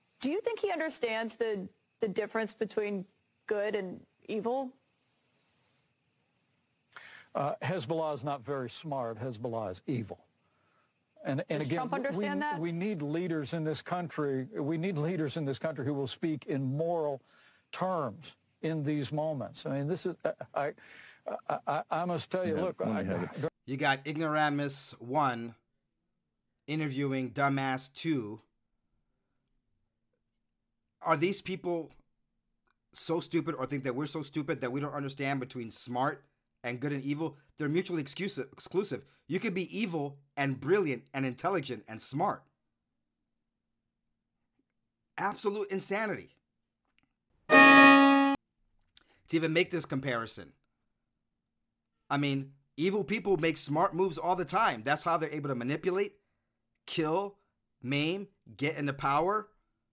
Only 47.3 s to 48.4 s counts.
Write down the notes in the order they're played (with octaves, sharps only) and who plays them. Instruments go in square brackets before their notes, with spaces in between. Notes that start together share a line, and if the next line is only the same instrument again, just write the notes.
[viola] C#4 [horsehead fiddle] D#5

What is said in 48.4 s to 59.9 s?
To even make this comparison. I mean, evil people make smart moves all the time. That's how they're able to manipulate, kill, maim, get into power.